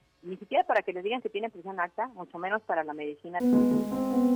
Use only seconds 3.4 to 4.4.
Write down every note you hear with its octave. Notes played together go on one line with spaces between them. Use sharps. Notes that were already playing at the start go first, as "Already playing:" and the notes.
Already playing: B3
G#3
G#3
C4
B3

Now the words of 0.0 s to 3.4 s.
ni siquiera para que les digan que tienen presión alta, mucho menos para la medicina